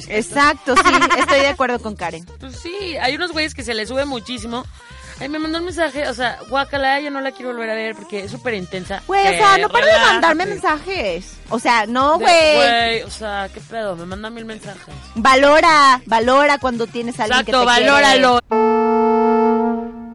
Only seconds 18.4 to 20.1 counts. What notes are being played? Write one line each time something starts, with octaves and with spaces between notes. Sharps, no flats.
A#3 A4